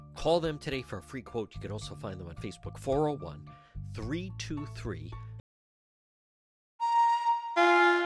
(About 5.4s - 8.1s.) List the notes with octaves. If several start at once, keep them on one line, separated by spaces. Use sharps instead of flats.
A#5
F4 G#5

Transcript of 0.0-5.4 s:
Call them today for a free quote. You can also find them on Facebook 401 323